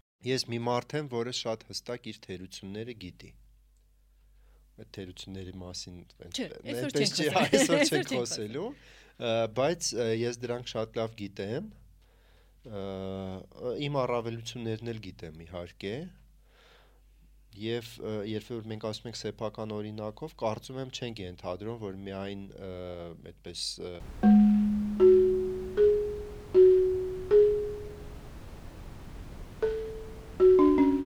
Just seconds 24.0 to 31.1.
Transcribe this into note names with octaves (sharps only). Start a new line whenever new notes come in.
G#3
F#4
G#4
F#4
G#4
A4
F#4
D4
C#4